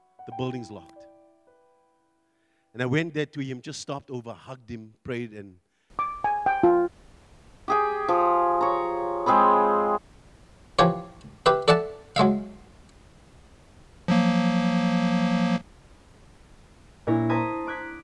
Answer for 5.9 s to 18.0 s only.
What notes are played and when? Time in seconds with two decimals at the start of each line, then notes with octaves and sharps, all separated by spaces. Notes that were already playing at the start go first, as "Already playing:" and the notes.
5.99 D6
6.24 G#5
6.46 G5
6.63 F4
7.68 G4 G#4 G5
8.09 F3
8.61 C#5 A#5
9.26 G#3 C4 G#4 B5
10.79 E3 F3 G4 C#5
11.46 G4 B4 E5
11.68 A4 D5 E5 F#5 A5
12.16 F#3 G#3 E5 F5
14.08 F3 F#3 A#3
17.07 A#2 D4 E4 C#5 A#6
17.29 C5 A5 A#5 D#6 G#6 B6
17.67 D6 F#6 G#6 B6